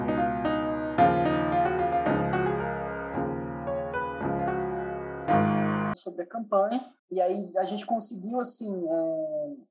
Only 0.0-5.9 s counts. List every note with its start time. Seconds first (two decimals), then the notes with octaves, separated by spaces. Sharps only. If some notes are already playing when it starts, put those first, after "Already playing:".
Already playing: C#2 B2
0.08 D#4
0.18 F4
0.45 D#4
0.98 D#2 C#3 F3 F4
1.25 D#4
1.52 F4
1.65 F#4
1.79 F4
1.92 F4
2.06 C#2 C#3 F3 D#4
2.33 F#4
2.46 G#4
2.60 A#4
3.14 D#2 C#3 F3
3.67 C#5
3.94 B4
4.21 C#2 C#3 F3
4.39 F4
4.48 F#4
5.28 G#1 G#2 D#3 F4